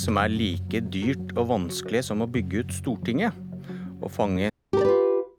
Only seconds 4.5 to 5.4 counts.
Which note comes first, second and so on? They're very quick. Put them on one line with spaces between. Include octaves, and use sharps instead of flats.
G4 A#4 D5 B4 F4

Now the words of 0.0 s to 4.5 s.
som er like dyrt og vanskelig som å bygge ut Stortinget. Å fange